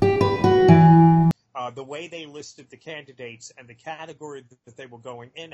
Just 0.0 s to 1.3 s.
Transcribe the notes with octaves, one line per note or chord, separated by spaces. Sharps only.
G4
B4
F#4
E3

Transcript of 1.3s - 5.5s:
Uh, the way they listed the candidates and the category that they were going in